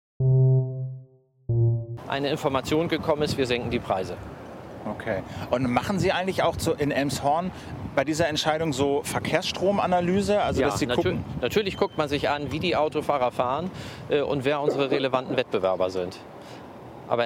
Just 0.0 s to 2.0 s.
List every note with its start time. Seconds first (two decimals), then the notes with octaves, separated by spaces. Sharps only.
0.20 C3
1.49 A#2